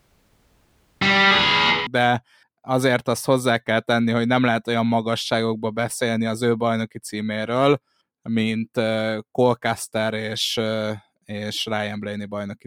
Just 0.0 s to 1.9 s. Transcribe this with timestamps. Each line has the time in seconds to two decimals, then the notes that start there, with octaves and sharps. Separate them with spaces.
1.02 G3
1.31 G#4 B4